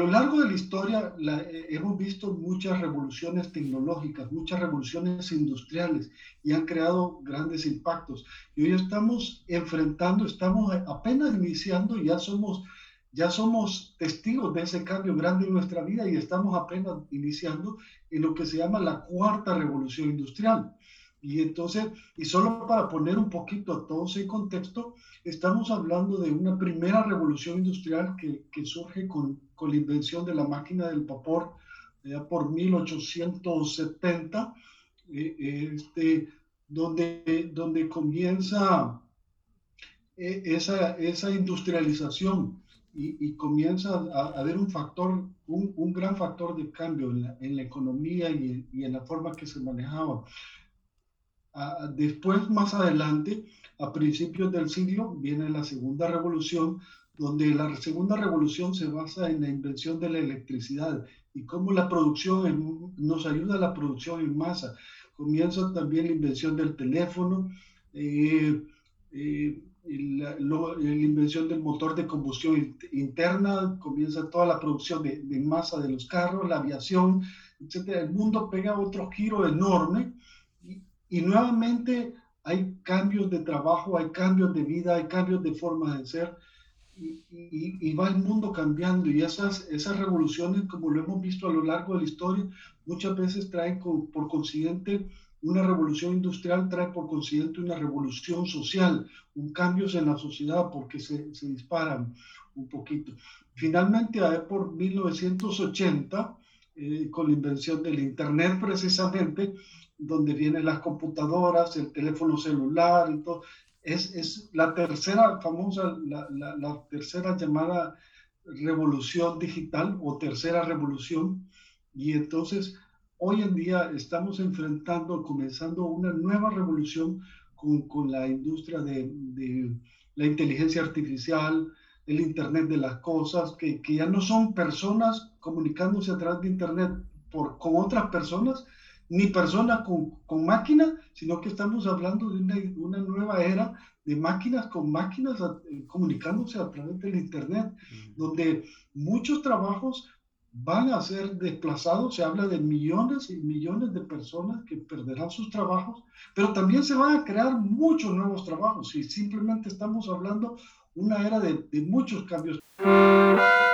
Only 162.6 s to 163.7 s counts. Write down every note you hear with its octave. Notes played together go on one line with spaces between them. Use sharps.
G3 F4
B4 F5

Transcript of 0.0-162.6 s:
lo largo de la historia eh, hemos visto muchas revoluciones tecnológicas, muchas revoluciones industriales y han creado grandes impactos. Y hoy estamos enfrentando, estamos apenas iniciando, ya somos ya somos testigos de ese cambio grande en nuestra vida y estamos apenas iniciando en lo que se llama la cuarta revolución industrial. Y entonces, y solo para poner un poquito a todos en contexto, estamos hablando de una primera revolución industrial que, que surge con, con, la invención de la máquina del vapor ya por 1870, eh, este, donde, donde comienza eh, esa, esa industrialización y, comienza a, haber un factor, un, un, gran factor de cambio en la, en la economía y, y, en la forma que se manejaba. después, más adelante, a principios del siglo, viene la segunda revolución, donde la segunda revolución se basa en la invención de la electricidad y cómo la producción nos ayuda a la producción en masa. Comienza también la invención del teléfono. Eh, eh, la, invención del motor de combustión interna, comienza toda la producción de, masa de los carros, la aviación, etc. El mundo pega otro giro enorme y, y, nuevamente hay cambios de trabajo, hay cambios de vida, hay cambios de forma de ser y, y, va el mundo cambiando y esas, esas revoluciones, como lo hemos visto a lo largo de la historia, muchas veces traen por consiguiente una revolución industrial trae por consiguiente una revolución social, un cambio en la sociedad porque se, se disparan un poquito. Finalmente, por 1980, eh, con la invención del Internet precisamente, donde vienen las computadoras, el teléfono celular y es, es la tercera famosa, la, la tercera llamada revolución digital o tercera revolución. Y entonces hoy en día estamos enfrentando, comenzando una nueva revolución con, con la industria de, de, la inteligencia artificial, el Internet de las cosas, que, que, ya no son personas comunicándose a través de Internet por, con otras personas, ni personas con, con máquinas, sino que estamos hablando de una, una, nueva era de máquinas con máquinas eh, comunicándose a través del Internet, donde muchos trabajos van a ser desplazados, se habla de millones y millones de personas que perderán sus trabajos, pero también se van a crear muchos nuevos trabajos y simplemente estamos hablando una era de, muchos cambios